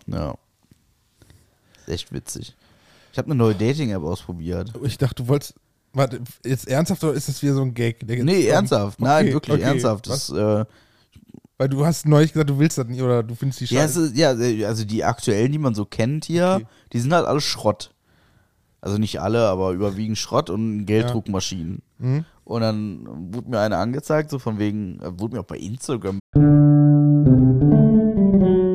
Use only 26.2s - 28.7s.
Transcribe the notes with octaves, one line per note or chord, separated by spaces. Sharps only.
D3
C3
C3
D3
A3
A3
G3
G3
F#3